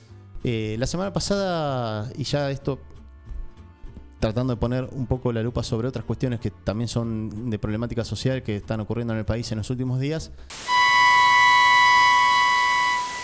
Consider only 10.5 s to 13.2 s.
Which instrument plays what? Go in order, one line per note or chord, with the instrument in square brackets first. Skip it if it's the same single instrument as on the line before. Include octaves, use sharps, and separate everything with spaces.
[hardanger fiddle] B5 C#6